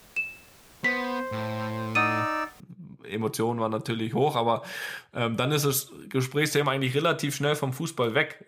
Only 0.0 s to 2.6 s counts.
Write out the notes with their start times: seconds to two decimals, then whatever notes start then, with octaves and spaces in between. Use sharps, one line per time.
0.16 E7
0.84 B3 C5 B6
1.32 A2
1.95 D#4 D5 F#5 D#6 E6 D#7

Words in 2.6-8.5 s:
Emotionen waren natürlich hoch, aber ähm, dann ist das Gesprächsthema eigentlich relativ schnell vom Fußball weg.